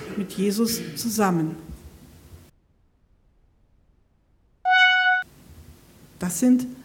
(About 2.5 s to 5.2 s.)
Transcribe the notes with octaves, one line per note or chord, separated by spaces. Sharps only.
F#5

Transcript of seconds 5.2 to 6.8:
Das sind